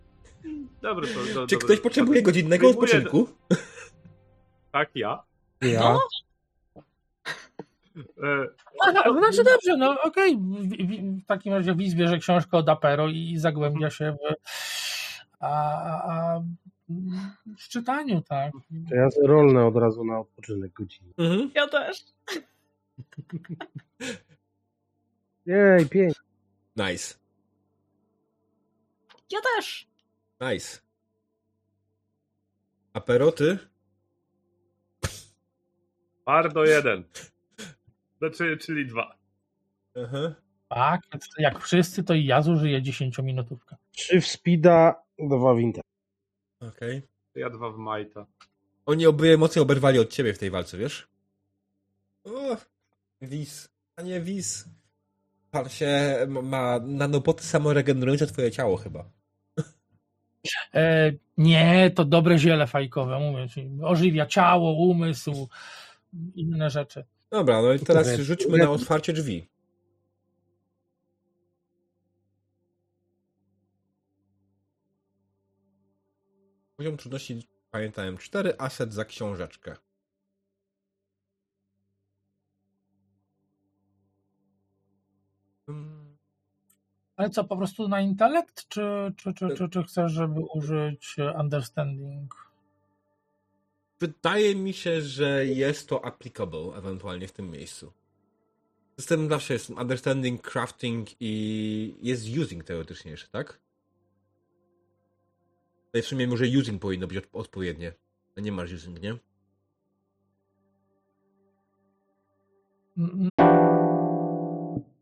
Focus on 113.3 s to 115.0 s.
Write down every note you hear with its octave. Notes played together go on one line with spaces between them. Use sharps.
E3 F3 D4 F#4 G4 B4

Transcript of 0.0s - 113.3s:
Dobry, to, to, Czy dobry. ktoś potrzebuje godzinnego odpoczynku? Tak, ja. Ja? E, Aha, znaczy dobrze, no okej. W, w, w takim razie Wiz bierze książkę od Apero i zagłębia się w, a, a, w czytaniu, tak. To ja rolnę od razu na odpoczynek godziny. Mhm. Ja też. Jej, pięknie. Nice. Ja też. Nice. A peroty? Bardo jeden. Znaczy, czyli dwa. Aha. Tak, jak wszyscy, to i ja zużyję 10-minutówkę. Trzy w speeda, dwa w inter. Okej. Ja dwa w majta. Oni oboje mocno oberwali od ciebie w tej walce, wiesz? O, Wiz. A nie Wiz. pan się ma nanoboty samoregenerujące twoje ciało chyba. E, nie, to dobre ziele fajkowe, mówię ci. Ożywia ciało, umysł, inne rzeczy. Dobra, no i teraz Dobra, rzućmy na otwarcie drzwi. Poziom trudności, pamiętałem, 4, aset za książeczkę. Hmm, Ale co, po prostu na intelekt, czy, czy, czy, czy, czy chcesz, żeby użyć e, understanding? Wydaje mi się, że jest to applicable ewentualnie w tym miejscu. System zawsze jest understanding, crafting i jest using teoretycznie jeszcze, tak? Tutaj w sumie może using powinno być odp- odpowiednie. A nie masz using, nie? N- n-